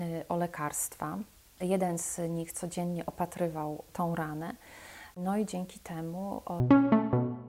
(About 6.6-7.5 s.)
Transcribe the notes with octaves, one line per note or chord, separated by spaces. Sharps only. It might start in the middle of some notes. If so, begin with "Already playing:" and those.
Already playing: B2
C#4
A3
B2